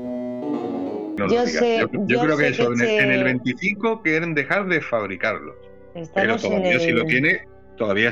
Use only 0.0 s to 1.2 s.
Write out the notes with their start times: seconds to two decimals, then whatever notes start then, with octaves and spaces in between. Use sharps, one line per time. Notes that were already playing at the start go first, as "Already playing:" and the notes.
Already playing: B2
0.42 D3
0.53 A#2
0.63 F#2
0.74 F#2
0.85 G#2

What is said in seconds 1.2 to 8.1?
Yo lo diga. sé- yo, yo yo creo que eso, que en, el, se- en el 25 quieren dejar de fabricarlos. Pero Estamos en todavía el... si lo tiene, todavía